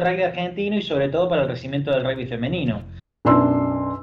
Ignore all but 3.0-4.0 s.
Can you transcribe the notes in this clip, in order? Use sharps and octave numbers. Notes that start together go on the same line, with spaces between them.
B1 F#2 D4 C6 E6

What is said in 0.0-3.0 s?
rugby argentino y sobre todo para el crecimiento del rugby femenino.